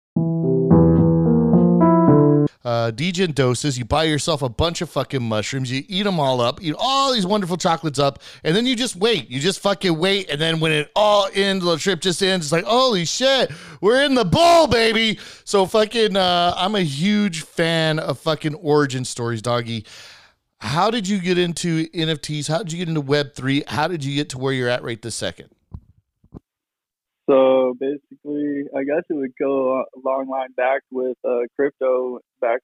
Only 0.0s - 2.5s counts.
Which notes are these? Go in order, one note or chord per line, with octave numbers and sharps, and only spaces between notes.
E3
C3
E2
E2
A#3
F3
E4
D3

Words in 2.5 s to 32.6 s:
uh, Degen doses. You buy yourself a bunch of fucking mushrooms. You eat them all up. Eat all these wonderful chocolates up, and then you just wait. You just fucking wait, and then when it all ends, the trip just ends. It's like holy shit, we're in the bowl, baby. So fucking, uh, I'm a huge fan of fucking origin stories, doggy. How did you get into NFTs? How did you get into Web three? How did you get to where you're at right this second? So basically, I guess it would go a long line back with uh, crypto back